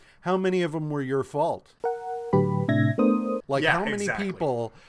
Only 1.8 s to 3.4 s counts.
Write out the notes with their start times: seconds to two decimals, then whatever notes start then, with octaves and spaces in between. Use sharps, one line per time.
1.84 A#4 F#5
2.33 A2 D3 F#3 G4 B4 B5
2.68 A2 C3 D4 E5 G#6 A#6
2.98 A3 B3 D4 A#4 C5 D#6